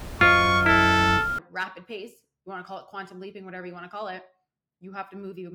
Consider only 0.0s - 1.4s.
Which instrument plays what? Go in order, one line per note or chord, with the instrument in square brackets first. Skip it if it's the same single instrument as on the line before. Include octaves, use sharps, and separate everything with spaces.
[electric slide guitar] F#2 C5 D#5 [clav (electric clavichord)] F4 [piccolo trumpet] C#6 [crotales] F6
[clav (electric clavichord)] E4 [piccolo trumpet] A4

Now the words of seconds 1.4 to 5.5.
rapid pace, you want to call it quantum leaping, whatever you want to call it, you have to move even